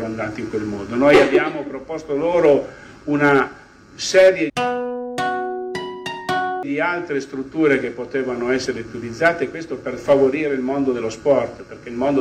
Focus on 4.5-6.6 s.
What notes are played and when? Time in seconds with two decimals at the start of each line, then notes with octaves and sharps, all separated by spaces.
4.57 B3
5.18 F#4
5.75 B5
6.06 A#5
6.29 F#4